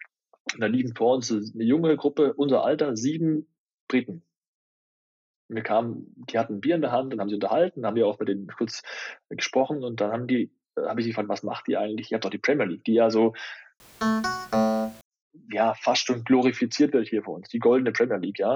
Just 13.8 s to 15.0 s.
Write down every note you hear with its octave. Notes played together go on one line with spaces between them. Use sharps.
A3
F#4
A2